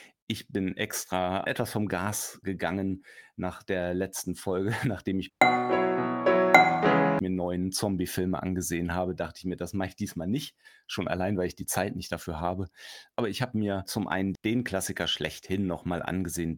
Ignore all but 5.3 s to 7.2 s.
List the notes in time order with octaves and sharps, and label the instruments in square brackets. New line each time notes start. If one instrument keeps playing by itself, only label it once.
[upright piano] B2 [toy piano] F#5
[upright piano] F#3 E4 C#5
B2
F#3 E4 C#5
[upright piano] E2 [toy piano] F#5
[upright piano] C#3 E3 G#3